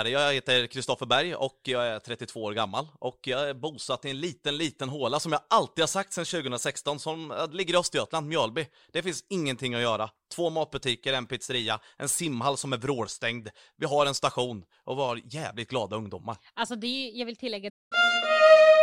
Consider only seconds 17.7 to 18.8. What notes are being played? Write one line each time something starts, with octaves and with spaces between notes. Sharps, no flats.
F5
D#5